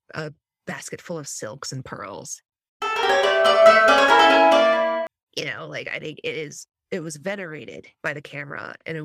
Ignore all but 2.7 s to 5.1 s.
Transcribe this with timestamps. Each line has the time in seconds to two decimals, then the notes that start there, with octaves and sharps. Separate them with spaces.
2.82 A4
2.96 A#4
3.03 G4
3.09 C#5
3.23 A3 D5
3.45 A3 D5
3.66 A3 E5
3.88 C#4 D5
3.98 C#5
4.08 E4 A#4
4.19 A4
4.30 C#4 A#4
4.51 A#3 D5
4.73 E4